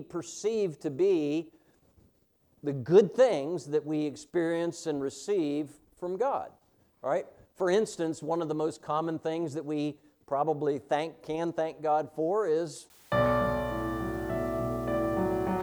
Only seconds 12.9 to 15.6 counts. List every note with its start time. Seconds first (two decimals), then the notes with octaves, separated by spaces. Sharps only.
13.12 B1 D5
13.41 B1
13.71 A2
14.00 F#3
14.29 B1 E5
14.58 B1
14.88 A2 D5
15.17 F#3
15.47 F#3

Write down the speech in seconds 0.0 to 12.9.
perceive to be the good things that we experience and receive from God. All right? For instance, one of the most common things that we probably thank can thank God for is